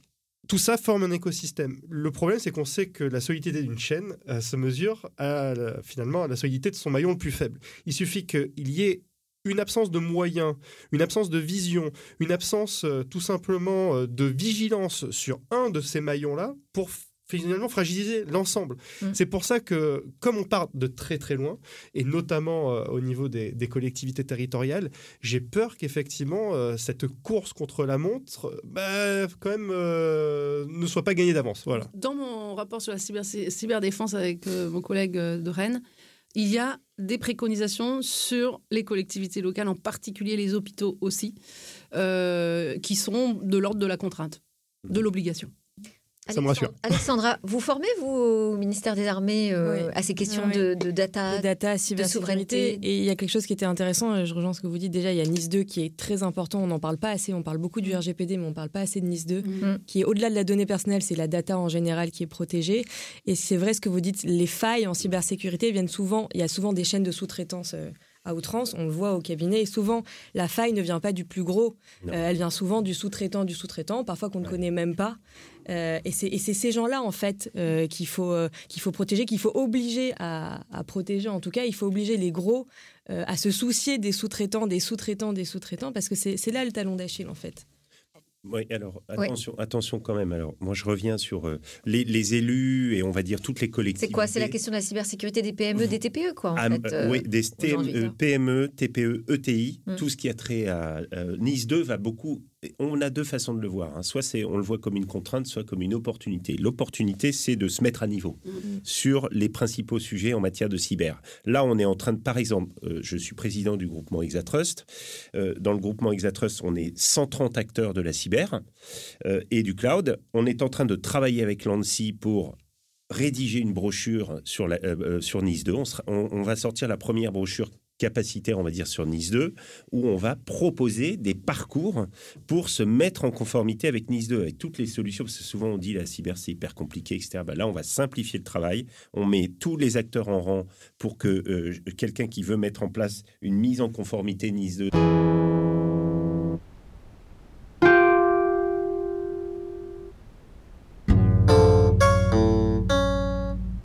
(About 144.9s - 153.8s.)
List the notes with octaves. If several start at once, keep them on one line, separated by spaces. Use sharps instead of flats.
F2 E3 G#4
F4 G4
A1 F#2
D3 F3 A4
C#5 F5 C#6
A2
C#4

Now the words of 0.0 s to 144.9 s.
tout ça forme un écosystème. Le problème, c'est qu'on sait que la solidité d'une chaîne euh, se mesure à, finalement à la solidité de son maillon le plus faible. Il suffit qu'il y ait une absence de moyens, une absence de vision, une absence euh, tout simplement euh, de vigilance sur un de ces maillons-là pour finalement fragiliser l'ensemble. Mm. C'est pour ça que, comme on part de très très loin, et notamment euh, au niveau des, des collectivités territoriales, j'ai peur qu'effectivement euh, cette course contre la montre, euh, bah, quand même, euh, ne soit pas gagnée d'avance. Voilà. Dans mon rapport sur la cyber- cyberdéfense avec mon collègue de Rennes, il y a des préconisations sur les collectivités locales, en particulier les hôpitaux aussi, qui sont de l'ordre de la contrainte, de l'obligation. Ça me rassure. Alexandra, vous formez, vous, au ministère des Armées, euh, Oui. à ces questions Oui. de, de data de data, cybersécurité. souveraineté. Et il y a quelque chose qui était intéressant, je rejoins ce que vous dites déjà, il y a NIS 2 qui est très important, on n'en parle pas assez, on parle beaucoup du RGPD, mais on parle pas assez de NIS 2, Mm. qui est au-delà de la donnée personnelle, c'est la data en général qui est protégée. Et c'est vrai ce que vous dites, les failles en cybersécurité viennent souvent, il y a souvent des chaînes de sous-traitance euh, à outrance, on le voit au cabinet, et souvent la faille ne vient pas du plus gros. Euh, elle vient souvent du sous-traitant, du sous-traitant, parfois qu'on ne connaît même pas. Euh, et c'est ces gens-là, en fait, euh, qu'il faut, euh, qu'il faut protéger, qu'il faut obliger à, à protéger. En tout cas, il faut obliger les gros euh, à se soucier des sous-traitants, des sous-traitants, des sous-traitants, parce que c'est là le talon d'Achille, en fait. Oui, alors attention, attention quand même. Alors, moi, je reviens sur euh, les, les élus et on va dire toutes les collectivités. C'est quoi? C'est la question de la cybersécurité des PME, des TPE, quoi, en Ah, fait. euh, oui, des. PME, TPE, ETI, tout ce qui a trait à euh, Nice 2 va beaucoup. On a deux façons de le voir. hein. Soit c'est, on le voit comme une contrainte, soit comme une opportunité. L'opportunité, c'est de se mettre à niveau sur les principaux sujets en matière de cyber. Là, on est en train de, par exemple, euh, je suis président du groupement Exatrust. Euh, dans le groupement Exatrust, on est 130 acteurs de la cyber euh, et du cloud. On est en train de travailler avec l'ANSI pour rédiger une brochure sur, la, euh, sur Nice 2. On, sera- on- on va sortir la première brochure capacitaire, on va dire, sur Nice 2, où on va proposer des parcours pour se mettre en conformité avec Nice 2, avec toutes les solutions, parce que souvent on dit la cyber c'est hyper compliqué, etc. Ben là, on va simplifier le travail, on met tous les acteurs en rang pour que euh, quelqu'un qui veut mettre en place une mise en conformité Nice 2